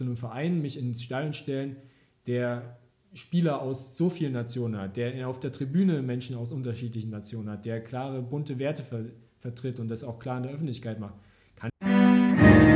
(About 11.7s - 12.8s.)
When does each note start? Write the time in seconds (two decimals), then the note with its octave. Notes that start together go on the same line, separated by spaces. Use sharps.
11.83 G3 B3
12.38 D2 G2 A#2 D#3 D#4 D#5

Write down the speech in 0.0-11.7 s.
einem Verein mich ins Stadion stellen, der Spieler aus so vielen Nationen hat, der auf der Tribüne Menschen aus unterschiedlichen Nationen hat, der klare, bunte Werte ver vertritt und das auch klar in der Öffentlichkeit macht. Kann